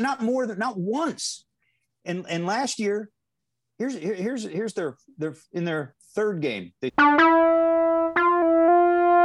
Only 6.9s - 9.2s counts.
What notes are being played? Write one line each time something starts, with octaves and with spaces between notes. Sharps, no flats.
D4
E4
F4
E4
F4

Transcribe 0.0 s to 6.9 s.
not more than not once. And and last year, here's here's here's their their in their third game they